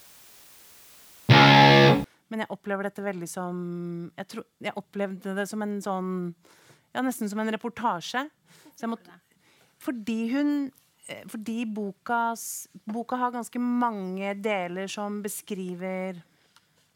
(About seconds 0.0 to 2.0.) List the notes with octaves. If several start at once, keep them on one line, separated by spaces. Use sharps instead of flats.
C#2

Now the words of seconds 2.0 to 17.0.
Men jeg opplever dette veldig som Jeg, tro, jeg opplevde det som en sånn Ja, nesten som en reportasje. Så jeg måtte Fordi hun eh, Fordi bokas, boka har ganske mange deler som beskriver